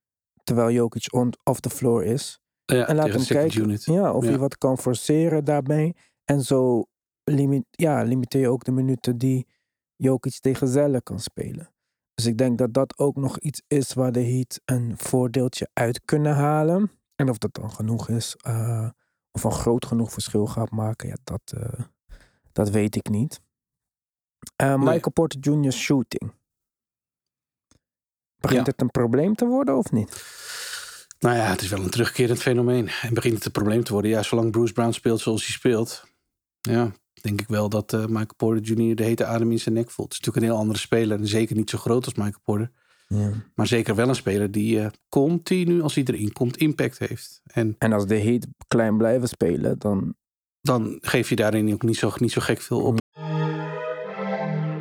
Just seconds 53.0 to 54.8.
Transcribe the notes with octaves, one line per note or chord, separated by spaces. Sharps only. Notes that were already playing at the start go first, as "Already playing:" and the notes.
D#3 G#4 A#4 D#5 A5 G#6
B4 D#5
G3 G4 A4 C5 E5
D#3